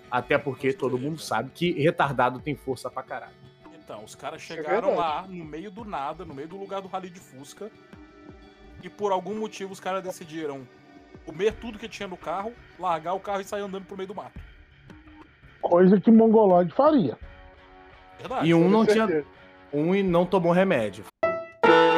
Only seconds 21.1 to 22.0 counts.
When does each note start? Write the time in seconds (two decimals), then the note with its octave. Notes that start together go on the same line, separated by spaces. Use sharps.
21.23 E5
21.63 E3 A4 A#4